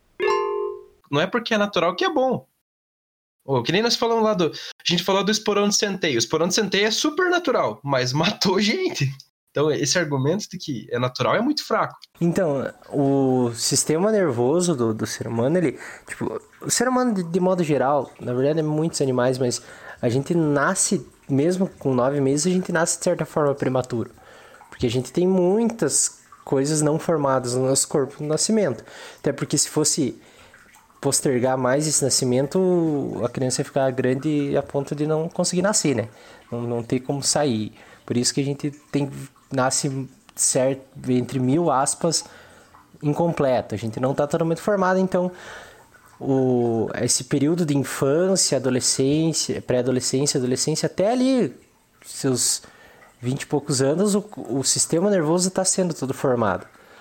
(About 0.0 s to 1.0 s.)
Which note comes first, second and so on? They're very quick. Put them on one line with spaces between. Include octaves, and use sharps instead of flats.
F#4 G#4 A#4 A5 C6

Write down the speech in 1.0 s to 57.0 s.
Não é porque é natural que é bom. Oh, que nem nós falamos lá do. A gente falou do esporão de centeio. O esporão de centeio é super natural, mas matou gente. Então, esse argumento de que é natural é muito fraco. Então, o sistema nervoso do, do ser humano, ele. Tipo, o ser humano, de, de, modo geral, na verdade é muitos animais, mas a gente nasce, mesmo com nove meses, a gente nasce de certa forma prematuro. Porque a gente tem muitas coisas não formadas no nosso corpo no nascimento. Até porque se fosse postergar mais esse nascimento, a criança ia ficar grande a ponto de não conseguir nascer, né? Não, não ter como sair. Por isso que a gente tem nasce certo entre mil aspas incompleto. A gente não está totalmente formado, então o, esse período de infância, adolescência, pré-adolescência, adolescência, até ali seus 20 e poucos anos, o, o sistema nervoso está sendo todo formado